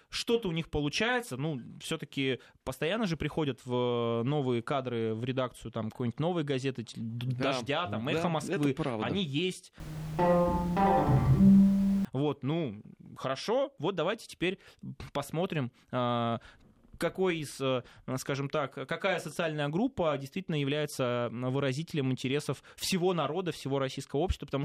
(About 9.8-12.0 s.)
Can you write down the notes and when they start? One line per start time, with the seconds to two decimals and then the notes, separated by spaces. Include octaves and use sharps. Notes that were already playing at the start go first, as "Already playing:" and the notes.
Already playing: D#3
10.18 F3
10.48 F3
10.76 G3
10.86 F3
10.97 D3
11.07 C3
11.16 A#2
11.25 C3
11.35 G3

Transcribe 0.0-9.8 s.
Что-то у них получается. Ну, все-таки постоянно же приходят в новые кадры в редакцию там какой-нибудь новой газеты, да, «Дождя», там, «Эхо да, Москвы». Они есть.